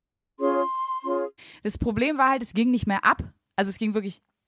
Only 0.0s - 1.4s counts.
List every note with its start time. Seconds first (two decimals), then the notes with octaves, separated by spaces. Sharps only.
0.39 C#4 F4 G#4 C#5 C6
1.02 C#4 F4 G#4 C#5